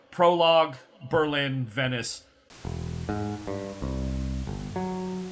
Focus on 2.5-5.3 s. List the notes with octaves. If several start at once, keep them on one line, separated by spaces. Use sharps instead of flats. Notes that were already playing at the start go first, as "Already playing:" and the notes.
E1
G#2
G2
C2
G1
F#3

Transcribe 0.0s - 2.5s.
prologue, Berlin, Venice.